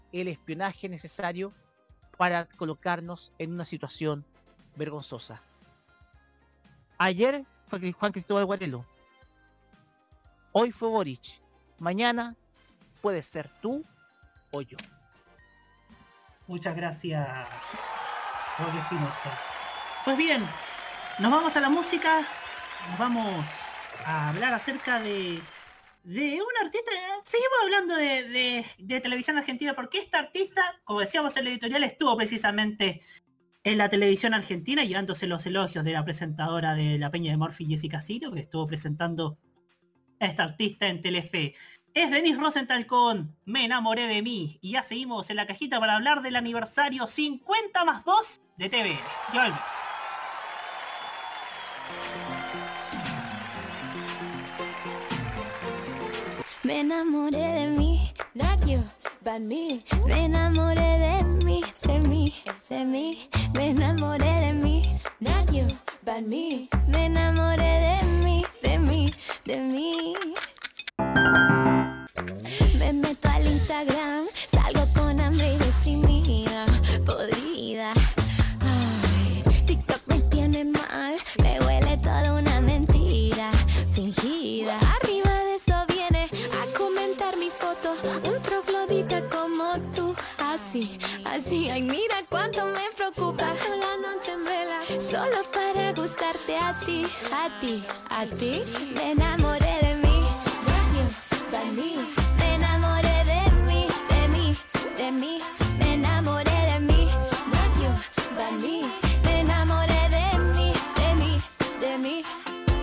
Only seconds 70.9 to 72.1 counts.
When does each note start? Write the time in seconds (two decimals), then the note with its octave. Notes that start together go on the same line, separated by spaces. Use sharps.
70.99 C2
71.15 C3 G6
71.25 F6
71.32 C2 G6
71.49 C3
71.65 C2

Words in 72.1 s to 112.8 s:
Me meto al Instagram, salgo con hambre y deprimida, podrida. Ay, TikTok me tiene mal, me huele toda una mentira fingida. Arriba de eso viene a comentar mi foto, un troglodita como tú, así, así. Ay, mira cuánto me preocupa la noche en vela, solo para gustarte así, a ti, a ti. Me enamoré